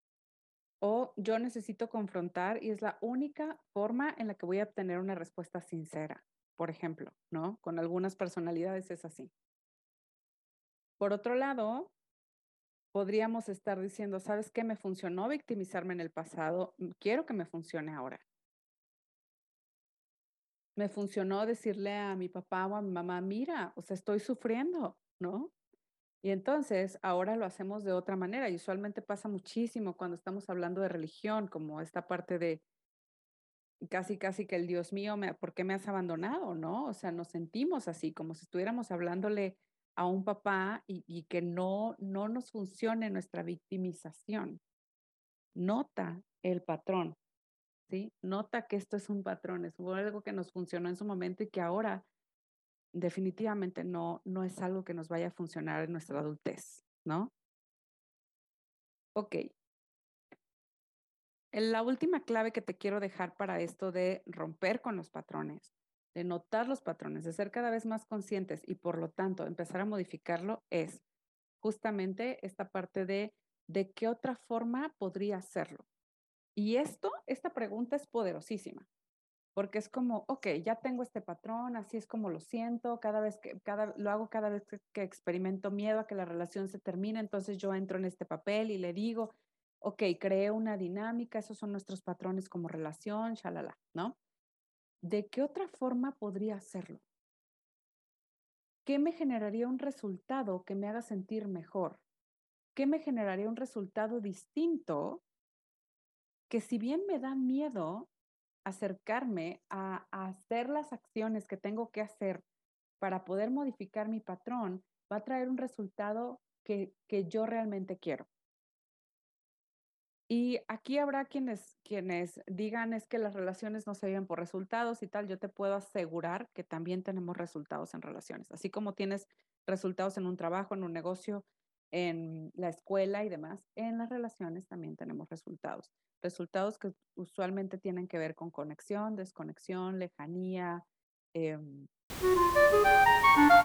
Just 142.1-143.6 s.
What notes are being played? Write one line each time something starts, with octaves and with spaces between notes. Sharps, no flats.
F#4
F4
D5
G#4
G5
A#5
C#6
D4
F5